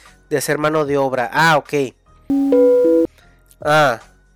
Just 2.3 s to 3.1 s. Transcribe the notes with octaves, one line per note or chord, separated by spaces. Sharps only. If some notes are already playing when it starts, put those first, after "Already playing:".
Already playing: C#4
B4
E4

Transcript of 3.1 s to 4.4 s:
Ah,